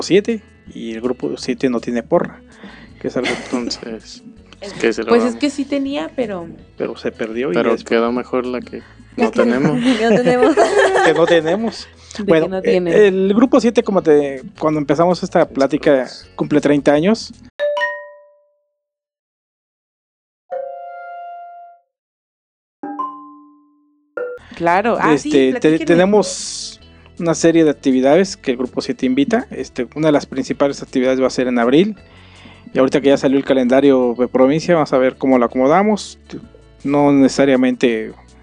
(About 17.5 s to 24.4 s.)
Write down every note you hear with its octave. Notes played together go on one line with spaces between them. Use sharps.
D5
B5 A#6
C5 C#5 F5
D4
C6
B4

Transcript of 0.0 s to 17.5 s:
7 y el grupo 7 no tiene porra, que es algo Entonces, ¿qué se lo Pues es que sí tenía, pero pero se perdió y Pero después- quedó mejor la que no tenemos. No tenemos. que no tenemos. Bueno, no eh, tiene. el grupo 7, como te, cuando empezamos esta plática, cumple 30 años.